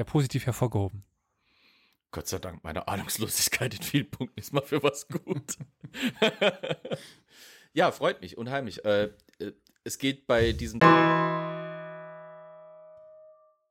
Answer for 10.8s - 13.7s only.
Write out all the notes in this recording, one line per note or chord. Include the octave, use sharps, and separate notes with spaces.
E3 F#4 D#5 C6 D6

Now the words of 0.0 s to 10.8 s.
positiv hervorgehoben. Gott sei Dank, meine Ahnungslosigkeit in vielen Punkten ist mal für was gut. ja, freut mich, unheimlich. Äh, äh, es geht bei diesem